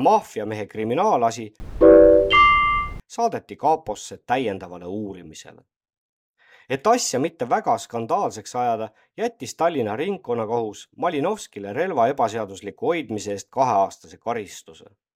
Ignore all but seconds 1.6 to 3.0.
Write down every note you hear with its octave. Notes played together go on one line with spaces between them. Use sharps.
E4 G4 B4 C5 D5
D6 C7 F7 G7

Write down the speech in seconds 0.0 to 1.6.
maffiamehe kriminaalasi